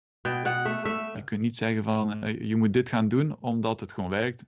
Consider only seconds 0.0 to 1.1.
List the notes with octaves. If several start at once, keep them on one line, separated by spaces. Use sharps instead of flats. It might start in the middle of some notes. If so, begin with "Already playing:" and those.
B2 G5
B2 F#5
A3 E5
A3 E5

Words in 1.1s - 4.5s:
Je kunt niet zeggen van eh, je moet dit gaan doen omdat het gewoon werkt